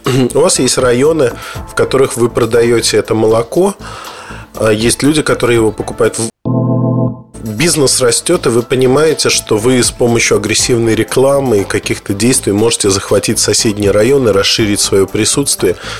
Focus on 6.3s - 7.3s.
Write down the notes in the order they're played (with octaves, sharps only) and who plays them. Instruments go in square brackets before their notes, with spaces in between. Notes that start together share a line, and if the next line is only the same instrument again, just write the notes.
[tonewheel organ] B2 E3 A3 C4